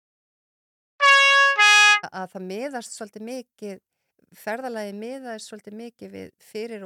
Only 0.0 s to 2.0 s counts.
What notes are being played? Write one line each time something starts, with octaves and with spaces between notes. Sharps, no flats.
C#5
G#4